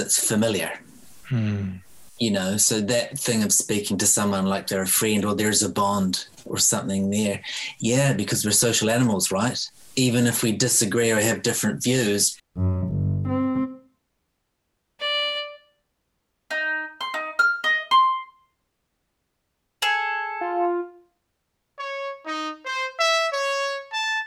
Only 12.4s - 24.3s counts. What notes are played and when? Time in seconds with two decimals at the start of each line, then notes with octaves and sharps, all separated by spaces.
12.56 F#2
12.88 G1
13.28 C4
15.00 D5
16.51 D#4
17.01 C6
17.14 D#4
17.39 F6
17.64 D#5
17.91 C6
19.82 G#4 A4 G#5
20.41 F4
21.79 C#5
22.26 D#4
22.66 C5
22.99 E5
23.33 C#5
23.93 A5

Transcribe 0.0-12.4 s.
it's familiar. Hmm. You know, so that thing of speaking to someone like they're a friend or there's a bond or something there. Yeah, because we're social animals, right? Even if we disagree or have different views,